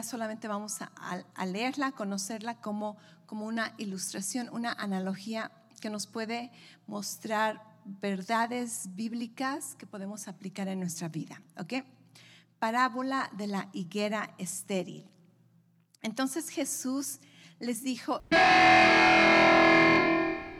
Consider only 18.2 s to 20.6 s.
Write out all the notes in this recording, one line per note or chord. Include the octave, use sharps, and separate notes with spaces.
E4 F#4